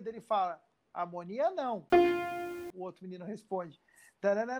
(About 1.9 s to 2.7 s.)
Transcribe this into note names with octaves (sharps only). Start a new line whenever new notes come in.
F4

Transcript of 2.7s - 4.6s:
O outro menino responde: